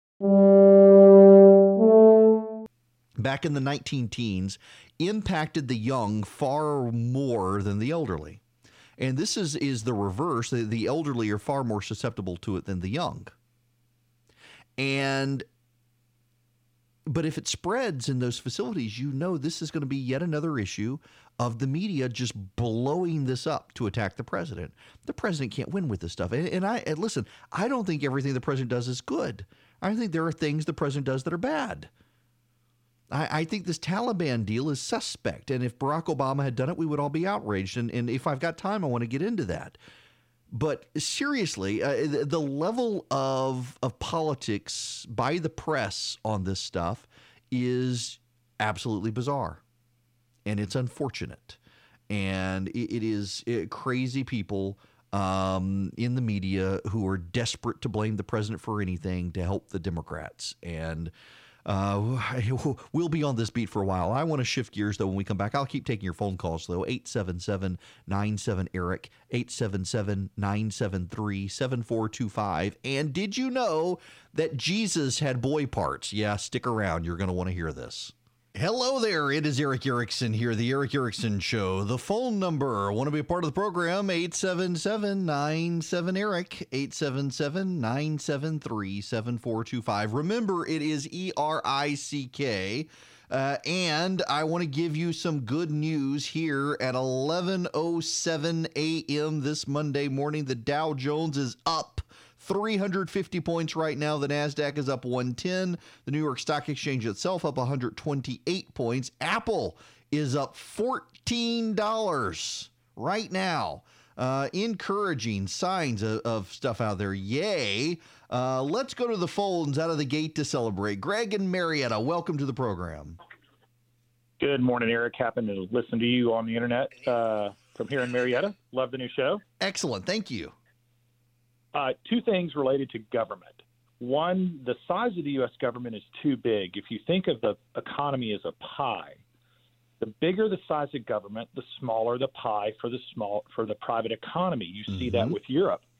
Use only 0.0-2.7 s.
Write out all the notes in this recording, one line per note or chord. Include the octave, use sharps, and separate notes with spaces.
G3
A3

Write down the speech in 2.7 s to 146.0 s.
back in the 19 teens impacted the young far more than the elderly. And this is, is the reverse. The, the elderly are far more susceptible to it than the young. And but if it spreads in those facilities, you know this is going to be yet another issue of the media just blowing this up to attack the president. The president can't win with this stuff. And, and I and listen, I don't think everything the president does is good. I think there are things the president does that are bad. I, I, think this Taliban deal is suspect. And if Barack Obama had done it, we would all be outraged. And, and if I've got time, I want to get into that. But seriously, uh, the, the level of, of politics by the press on this stuff is absolutely bizarre. And it's unfortunate. And it, it is it, crazy people um, in the media who are desperate to blame the president for anything to help the Democrats. And uh, we'll be on this beat for a while. I want to shift gears though when we come back. I'll keep taking your phone calls though. 877 97 Erick, 877 973 7425. And did you know that Jesus had boy parts? Yeah, stick around. You're going to want to hear this. Hello there. It is Erick Erickson here, the Erick Erickson Show. The phone number, want to be a part of the program, 877 97 Erick, 877 973 7425. Remember, it is E R I C K. Uh, and I want to give you some good news here at 11:07 a.m. this Monday morning. The Dow Jones is up 350 points right now. The NASDAQ is up 110. The New York Stock Exchange itself up 128 points. Apple is up $14 right now. Uh, encouraging signs of, of, stuff out there. Yay. Uh, let's go to the phones out of the gate to celebrate. Greg and Marietta, welcome to the program. Good morning, Erick. Happened to listen to you on the internet uh, from here in Marietta. Love the new show. Excellent. Thank you. Uh, two things related to government. One, the size of the U.S. government is too big. If you think of the economy as a pie, the bigger the size of government, the smaller the pie for the small for the private economy. You see that with Europe.